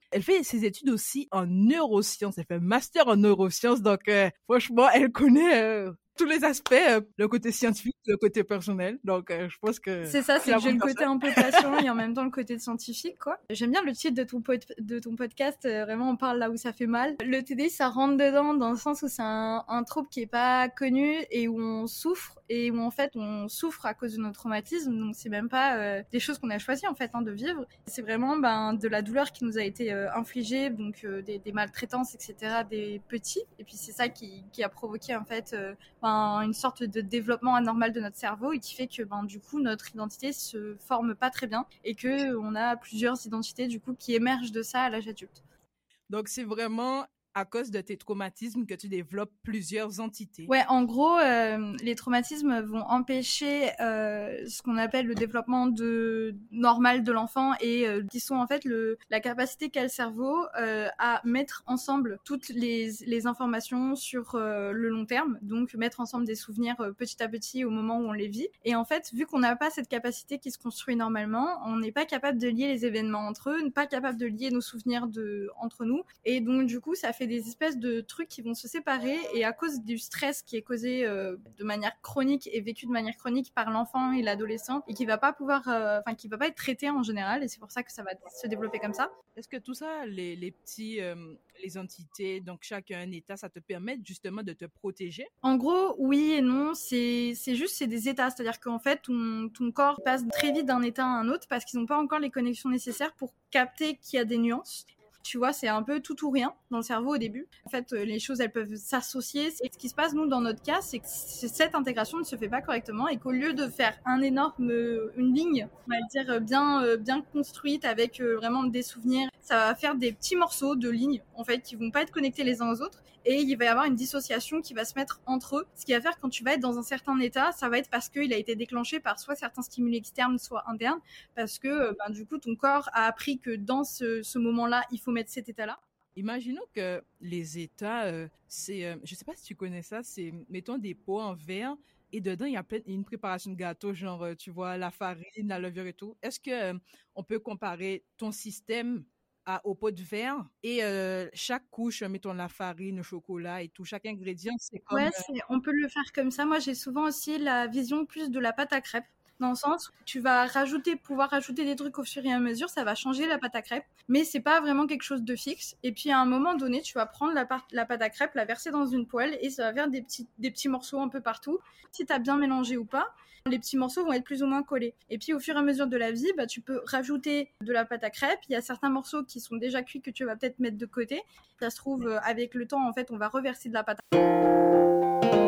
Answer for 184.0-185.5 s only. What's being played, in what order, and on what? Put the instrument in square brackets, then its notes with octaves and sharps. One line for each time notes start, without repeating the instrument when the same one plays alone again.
[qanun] F3 [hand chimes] D#4 A#4 F5 G#5
[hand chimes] D#4 A#4 F5 G#5
F4 C5 G5
F4 C5 G5
[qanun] A#3
[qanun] G#3 [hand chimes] F4